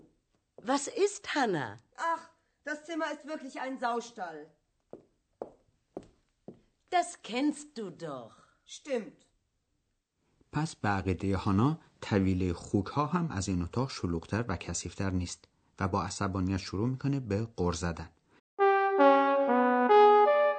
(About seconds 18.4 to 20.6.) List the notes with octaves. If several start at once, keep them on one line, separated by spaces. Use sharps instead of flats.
G4
C#4
B3
G#4
D5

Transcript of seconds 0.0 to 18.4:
Was ist, Hanna? Ach, das Zimmer ist wirklich ein Saustall. Das kennst du doch. Stimmt. پس به عقیده هانا طویله خوک ها هم از این اتاق شلوغتر و کثیفتر نیست و با عصبانیت شروع می‌کنه به غر زدن